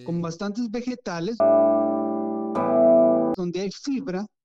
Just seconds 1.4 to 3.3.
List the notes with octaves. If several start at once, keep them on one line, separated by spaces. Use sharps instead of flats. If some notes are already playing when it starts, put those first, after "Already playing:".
Already playing: A2 G3 D4
A2 E3 G3 B3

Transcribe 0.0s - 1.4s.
con bastantes vegetales